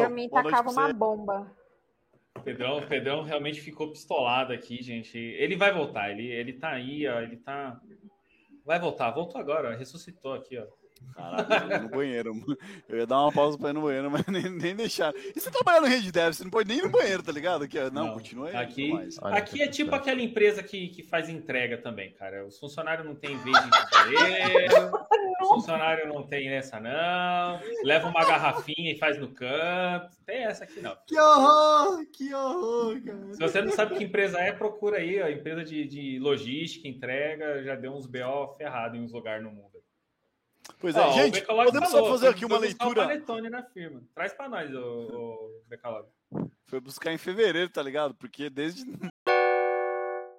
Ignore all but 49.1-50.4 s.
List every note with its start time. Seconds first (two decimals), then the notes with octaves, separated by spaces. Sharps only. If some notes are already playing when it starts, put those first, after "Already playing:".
49.27 F#4 B4 D5 F#5 G5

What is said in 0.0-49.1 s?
Por mim, tacava uma bomba. Pedrão, Pedrão realmente ficou pistolado aqui, gente. Ele vai voltar, ele, ele tá aí, ó, ele tá. Vai voltar, voltou agora, ressuscitou aqui, ó. Caraca, no banheiro. Eu ia dar uma pausa pra ir no banheiro, mas nem, nem deixar. E você trabalha no Rede Dev, você não pode nem ir no banheiro, tá ligado? Aqui, não, não, continua aí. Aqui, aqui é tipo aquela empresa que, que faz entrega também, cara. Os funcionários não tem vez de banheiro, os funcionários não tem essa, não. Leva uma garrafinha e faz no canto. Tem essa aqui, não. Que horror! Que horror, cara. Se você não sabe que empresa é, procura aí, ó. Empresa de, de logística, entrega, já deu uns BO ferrado em uns lugares no mundo. Pois é, gente, podemos falou, só fazer aqui uma leitura. panetone na firma. Traz para nós, o, o Becalog. Foi buscar em fevereiro, tá ligado? Porque desde,